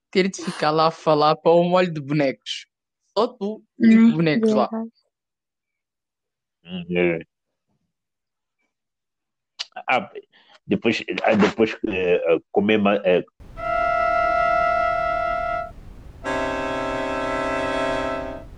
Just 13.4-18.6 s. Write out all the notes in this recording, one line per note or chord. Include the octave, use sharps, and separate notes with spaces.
E5 F5
C3 C#4 D#4 E5